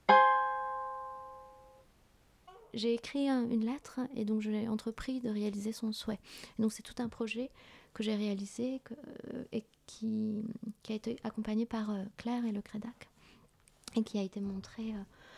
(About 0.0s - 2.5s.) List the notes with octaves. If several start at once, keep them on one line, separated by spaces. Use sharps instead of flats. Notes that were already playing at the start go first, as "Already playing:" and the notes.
C5 G#5 C6